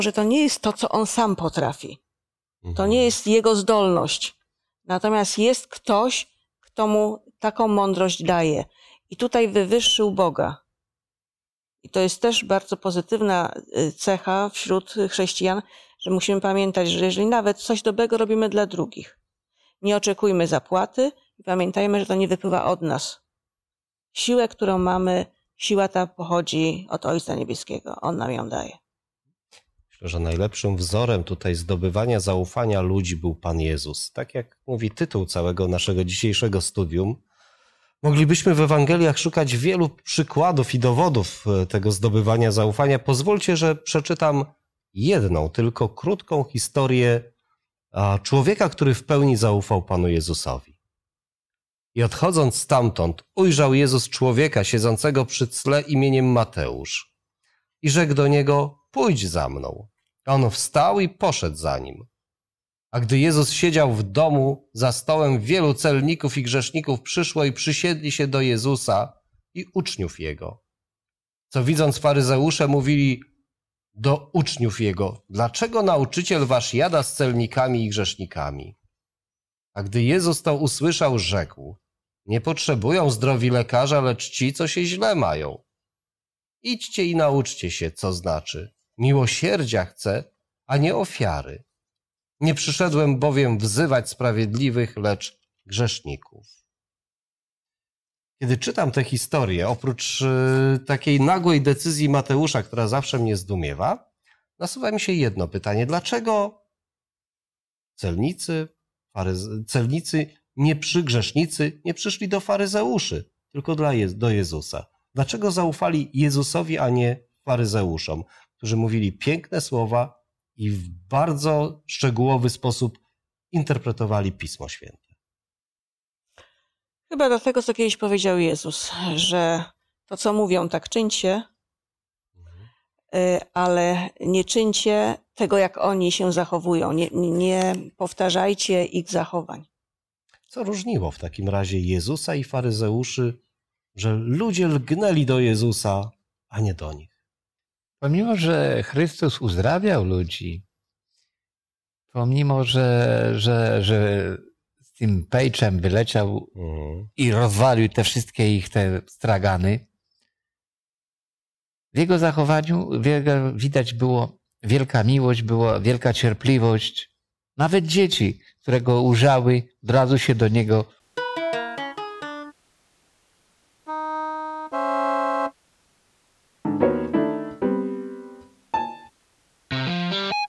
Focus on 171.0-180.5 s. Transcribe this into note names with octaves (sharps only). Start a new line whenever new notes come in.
B4
E4
A#3
C#4
G#4
D4
D#4
C#4 C5 E5
G#2 D3
D#2 B3 F#4 A#4 C5 C#5
D#3 A3 D4 E4
G3 B3 C4
G#5 A5
C3
F3
G3
G#5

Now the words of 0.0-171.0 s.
że to nie jest to, co on sam potrafi. To nie jest jego zdolność. Natomiast jest ktoś, kto mu taką mądrość daje. I tutaj wywyższył Boga. I to jest też bardzo pozytywna y, cecha wśród chrześcijan, że musimy pamiętać, że jeżeli nawet coś dobrego robimy dla drugich, nie oczekujmy zapłaty i pamiętajmy, że to nie wypływa od nas. Siłę, którą mamy, siła ta pochodzi od Ojca Niebieskiego. On nam ją daje. Myślę, że najlepszym wzorem tutaj zdobywania zaufania ludzi był Pan Jezus. Tak jak mówi tytuł całego naszego dzisiejszego studium, moglibyśmy w Ewangeliach szukać wielu przykładów i dowodów e, tego zdobywania zaufania. Pozwólcie, że przeczytam jedną, tylko krótką historię człowieka, który w pełni zaufał Panu Jezusowi. I odchodząc stamtąd, ujrzał Jezus człowieka siedzącego przy tle imieniem Mateusz i rzekł do niego: Pójdź za mną. A On wstał i poszedł za nim. A gdy Jezus siedział w domu, za stołem wielu celników i grzeszników przyszło i przysiedli się do Jezusa i uczniów Jego. Co widząc faryzeusze, mówili do uczniów Jego, dlaczego nauczyciel wasz jada z celnikami i grzesznikami? A gdy Jezus to usłyszał, rzekł, nie potrzebują zdrowi lekarza, lecz ci, co się źle mają. Idźcie i nauczcie się, co znaczy. Miłosierdzia chcę, a nie ofiary. Nie przyszedłem bowiem wzywać sprawiedliwych, lecz grzeszników. Kiedy czytam tę historię, oprócz y, takiej nagłej decyzji Mateusza, która zawsze mnie zdumiewa, nasuwa mi się jedno pytanie. Dlaczego celnicy, faryze, celnicy nie nie przyszli do faryzeuszy, tylko dla do Jezusa? Dlaczego zaufali Jezusowi, a nie faryzeuszom, którzy mówili piękne słowa i w bardzo szczegółowy sposób interpretowali Pismo Święte? Chyba do tego, co kiedyś powiedział Jezus, że to, co mówią, tak czyńcie, y, ale nie czyńcie tego, jak oni się zachowują. Nie, nie powtarzajcie ich zachowań. Co różniło w takim razie Jezusa i faryzeuszy, że ludzie lgnęli do Jezusa, a nie do nich? Pomimo, że Chrystus uzdrawiał ludzi, pomimo, że, że, że z tym pejczem wyleciał Mhm. i rozwalił te wszystkie ich te stragany, w jego zachowaniu widać było wielka miłość, była wielka cierpliwość. Nawet dzieci, które go ujrzały, od razu się do niego